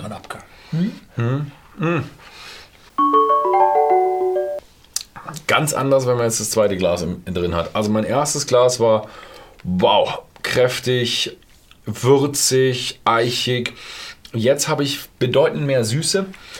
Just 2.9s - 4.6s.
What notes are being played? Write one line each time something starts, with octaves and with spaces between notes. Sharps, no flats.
D4 C#6
A4 C#6
D5 C#6
F#4 B5
G5
D5 A5
A4 F#5
F#4 F#5
F#4
F#4
D5